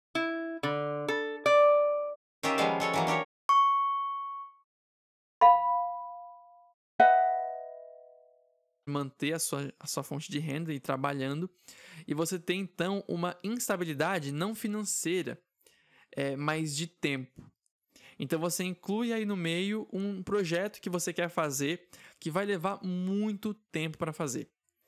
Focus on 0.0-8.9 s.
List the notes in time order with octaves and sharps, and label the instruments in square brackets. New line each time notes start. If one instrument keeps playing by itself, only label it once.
[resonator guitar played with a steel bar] E4
D3
A4
D5
[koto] D#3 C#4 F4 G4 A#4 E5
F3 G3 G#3 B3 F5
G#3 A4 C#5
E3 F#3 A#3
D4 G4 A#4 C#5
[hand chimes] C#6
[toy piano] F5 B5
[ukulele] B4 D#5 E5 F#5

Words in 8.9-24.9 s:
manter a sua, a sua fonte de renda e trabalhando, e você tem então uma instabilidade não financeira, é, mas de tempo. Então você inclui aí no meio um projeto que você quer fazer que vai levar muito tempo para fazer.